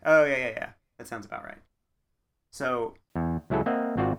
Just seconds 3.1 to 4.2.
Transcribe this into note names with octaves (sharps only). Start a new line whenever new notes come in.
E2
C#2 F#3 E4 G#4 A4
A#3 C4 D#5 E5 F#5
G#1 C4 F4 F#4 C5 D5